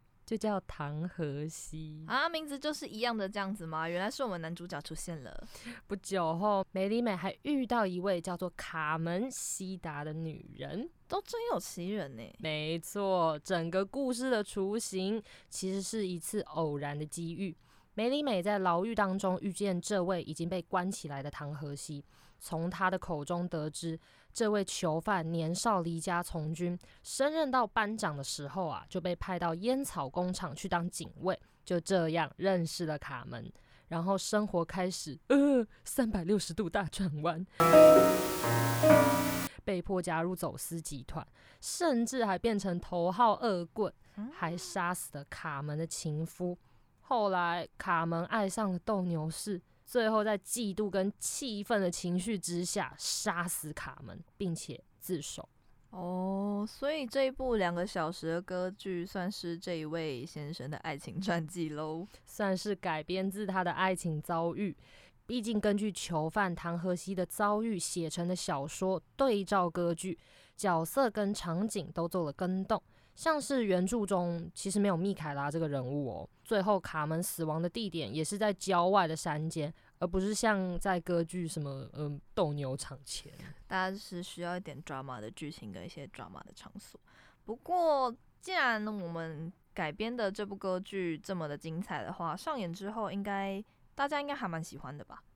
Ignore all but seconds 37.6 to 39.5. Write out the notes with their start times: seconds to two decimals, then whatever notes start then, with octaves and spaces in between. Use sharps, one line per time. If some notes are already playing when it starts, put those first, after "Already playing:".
Already playing: E3 E4 F4
37.73 D#4
37.96 F#3
38.43 A#2
38.83 D#4
38.89 F2 D4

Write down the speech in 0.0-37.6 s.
就叫唐河西啊，名字就是一样的这样子吗？原来是我们男主角出现了。不久后，梅里美还遇到一位叫做卡门西达的女人，都真有其人呢。没错，整个故事的雏形其实是一次偶然的机遇。梅里美在牢狱当中遇见这位已经被关起来的唐河西，从他的口中得知。这位囚犯年少离家从军，升任到班长的时候啊，就被派到烟草工厂去当警卫。就这样认识了卡门，然后生活开始呃三百六十度大转弯，